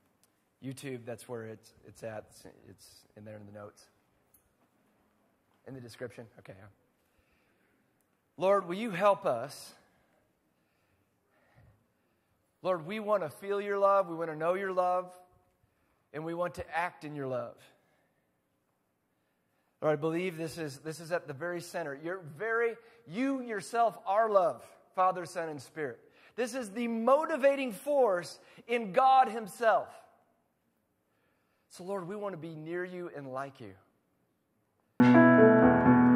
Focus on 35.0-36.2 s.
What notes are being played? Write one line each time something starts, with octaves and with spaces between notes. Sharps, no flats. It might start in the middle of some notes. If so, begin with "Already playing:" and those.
Already playing: B2
E4
A3
E2
B2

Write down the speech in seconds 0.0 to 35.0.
YouTube, that's where it's, it's at. It's, it's, in there in the notes. In the description? Okay. Lord, will you help us? Lord, we want to feel your love. We want to know your love. And we want to act in your love. Lord, I believe this is, this is at the very center. You're very, you yourself are love. Father, Son, and Spirit. This is the motivating force in God Himself. So, Lord, we want to be near you and like you.